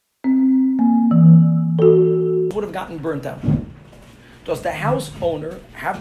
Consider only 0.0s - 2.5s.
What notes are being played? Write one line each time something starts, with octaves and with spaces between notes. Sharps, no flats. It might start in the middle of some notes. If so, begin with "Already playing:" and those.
C4
A#3
E3
F#4 A4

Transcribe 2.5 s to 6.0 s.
would have gotten burnt down. Does the house owner have